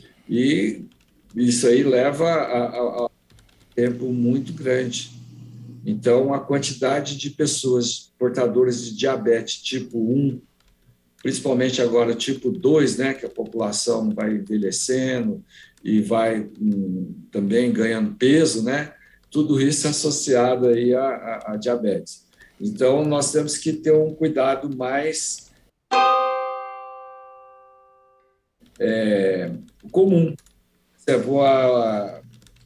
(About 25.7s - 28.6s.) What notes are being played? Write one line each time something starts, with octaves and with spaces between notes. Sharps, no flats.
G4 C5 D#6